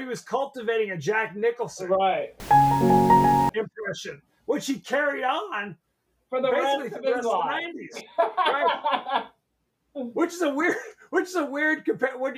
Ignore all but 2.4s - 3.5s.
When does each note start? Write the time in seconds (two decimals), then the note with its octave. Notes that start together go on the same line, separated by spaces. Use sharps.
2.51 C#3 G#5
2.71 A#5
2.81 F#3 A#3
2.90 G#5
3.10 C#3 A#5
3.24 G#5